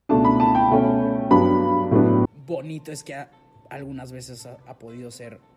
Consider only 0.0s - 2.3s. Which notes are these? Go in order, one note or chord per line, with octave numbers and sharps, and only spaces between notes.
C#2 B2 A3 D4 A5
B5
A5
G5
B2 A3 C#4
G2 F#3 B3 D4 B5
A2 F#3 B3 D4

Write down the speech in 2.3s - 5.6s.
bonito es que algunas veces ha, ha podido ser